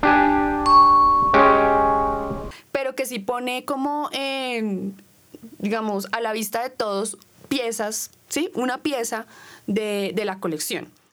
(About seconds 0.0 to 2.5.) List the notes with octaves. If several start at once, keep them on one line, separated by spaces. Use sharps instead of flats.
D4 G4 G#5
C#6
G#3 C#4 G4